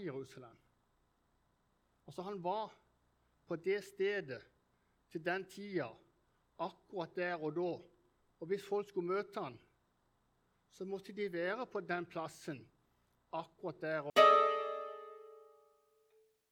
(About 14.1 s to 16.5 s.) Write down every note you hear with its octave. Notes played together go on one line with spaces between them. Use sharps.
G#4 A4 D5 D#5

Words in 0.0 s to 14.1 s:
i Jerusalem. Altså, han var på det stedet til den tida, akkurat der og da. Og hvis folk skulle møte han, så måtte de være på den plassen akkurat der